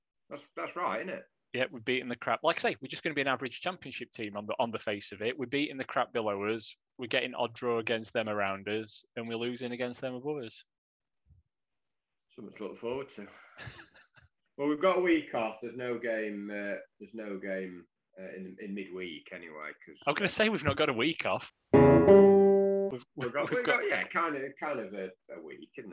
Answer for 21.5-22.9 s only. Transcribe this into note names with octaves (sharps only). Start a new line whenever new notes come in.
E2 C#3
G3